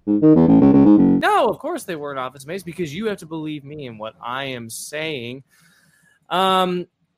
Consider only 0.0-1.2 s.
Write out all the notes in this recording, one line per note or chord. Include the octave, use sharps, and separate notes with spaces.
G#2
D#3
E2
A1
C#2
C#2
G#2
F#1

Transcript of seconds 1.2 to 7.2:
No, of course they weren't office mates because you have to believe me and what I am saying. Um,